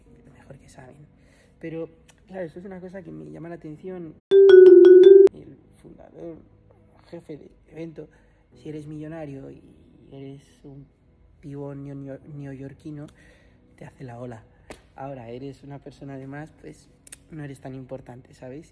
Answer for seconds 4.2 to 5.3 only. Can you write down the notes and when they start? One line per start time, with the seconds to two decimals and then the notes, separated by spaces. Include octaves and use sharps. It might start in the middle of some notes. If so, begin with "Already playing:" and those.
4.31 G4
4.49 F#4
4.66 F4
4.85 F#4
5.04 G4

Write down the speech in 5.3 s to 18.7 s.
El fundador, jefe del evento, si eres millonario y eres un pibón neoyorquino, te hace la ola. Ahora, eres una persona además, pues no eres tan importante, ¿sabes?